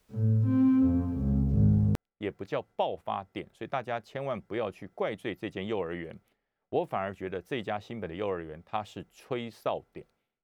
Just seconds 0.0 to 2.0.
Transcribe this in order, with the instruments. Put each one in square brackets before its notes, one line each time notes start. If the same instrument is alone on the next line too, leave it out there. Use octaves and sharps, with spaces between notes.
[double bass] A2
C4
F2
C#2
G#1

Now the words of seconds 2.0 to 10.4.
也不叫爆发点，所以大家千万不要去怪罪这间幼儿园。我反而觉得这家新北的幼儿园它是吹哨点，